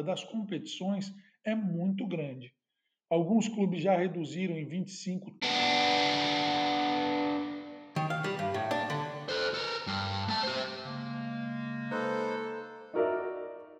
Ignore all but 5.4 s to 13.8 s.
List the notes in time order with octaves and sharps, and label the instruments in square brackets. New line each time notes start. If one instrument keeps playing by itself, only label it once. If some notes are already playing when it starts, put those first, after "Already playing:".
[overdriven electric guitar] B3 D4
[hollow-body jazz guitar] D#3
F5
G3
G2
A2
D4
D3
[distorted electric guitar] A4 C5
A4 A#4
G2
A3 A5
G4 C5
[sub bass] C#3 [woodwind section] G#3 A#3
[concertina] D#4 B4 C5 [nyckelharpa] A4
[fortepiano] D#4 F#4 A#4 D5 E5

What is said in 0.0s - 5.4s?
das competições é muito grande. Alguns clubes já reduziram em 25%,